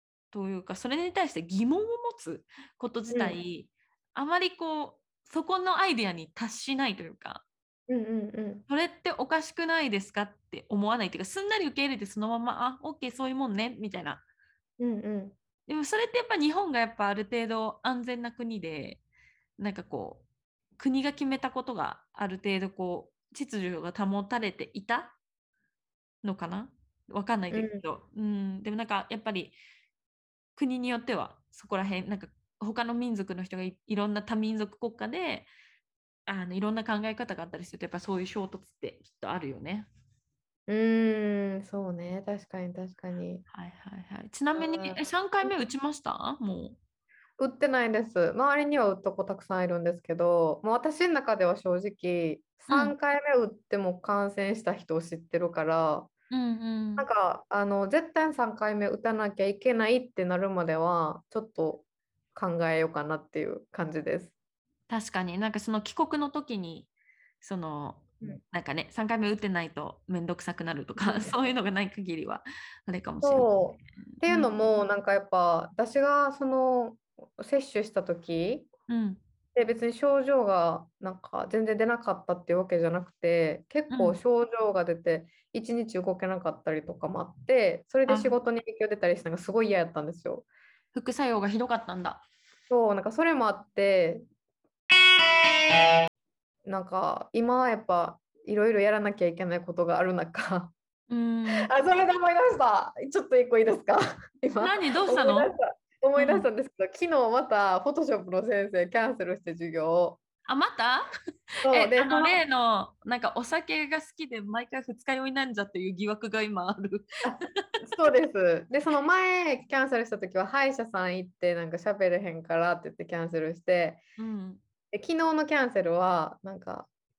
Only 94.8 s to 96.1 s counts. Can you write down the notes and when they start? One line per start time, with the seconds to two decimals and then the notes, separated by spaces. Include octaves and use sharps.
94.92 F#4
95.19 E4
95.44 D#4
95.70 E3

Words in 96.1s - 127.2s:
なんか今はやっぱいろいろやらなきゃいけないことがある中。うん。あそれで思い出した。ちょっと一個いいですか。今。何どうしたの？思い出した。思い出したんですけど、昨日またフォトショップの先生キャンセルして授業を。あ、また？そう。え、であの例の、なんかお酒が好きで毎回二日酔いなんじゃっていう疑惑が今ある。そうです。で、その前キャンセルした時は歯医者さん行ってなんか喋れへんからって言ってキャンセルして、うん。で昨日のキャンセルはなんか